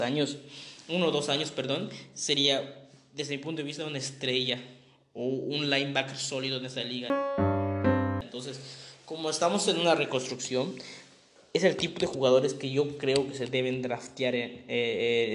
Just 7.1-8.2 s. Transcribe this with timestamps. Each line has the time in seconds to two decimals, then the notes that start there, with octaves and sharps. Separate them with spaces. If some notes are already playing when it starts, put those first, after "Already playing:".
Already playing: C#4
7.38 G2
7.84 G2 C4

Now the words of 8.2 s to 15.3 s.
Entonces, como estamos en una reconstrucción, es el tipo de jugadores que yo creo que se deben draftear en, eh, eh,